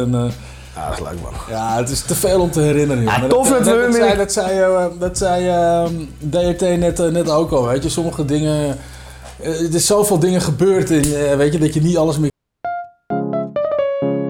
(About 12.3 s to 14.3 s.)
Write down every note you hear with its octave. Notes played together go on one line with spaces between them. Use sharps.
F5
C#3 F3 G#3 F5
E5
D5
D#5
D5
C#5
C#3 F3 G#3